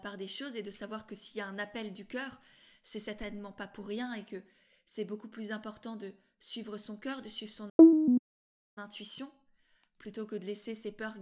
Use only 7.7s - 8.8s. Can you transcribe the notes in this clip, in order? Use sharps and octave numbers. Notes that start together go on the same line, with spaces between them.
E4
D#4
B3